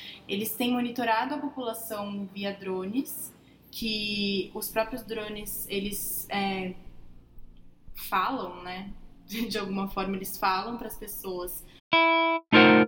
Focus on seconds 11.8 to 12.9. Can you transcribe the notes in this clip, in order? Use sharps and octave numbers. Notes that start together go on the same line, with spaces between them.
E4
A3 D#4 F4 A#4 C5 F#5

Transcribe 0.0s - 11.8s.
Eles têm monitorado a população via drones, que os próprios drones eles é, falam, né? De alguma forma eles falam para as pessoas